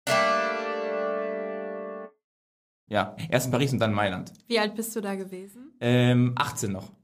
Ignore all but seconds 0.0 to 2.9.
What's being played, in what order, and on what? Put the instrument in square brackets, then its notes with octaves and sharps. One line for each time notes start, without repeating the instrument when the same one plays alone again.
[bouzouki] G3 A3 A#3 D4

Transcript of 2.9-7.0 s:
ja, erst in Paris und dann in Mailand. Wie alt bist du da gewesen? Ähm, 18 noch.